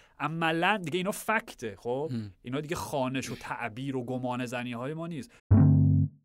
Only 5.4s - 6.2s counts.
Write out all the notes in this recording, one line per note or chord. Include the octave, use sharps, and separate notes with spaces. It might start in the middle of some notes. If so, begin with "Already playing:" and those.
G2 D3 A3 C4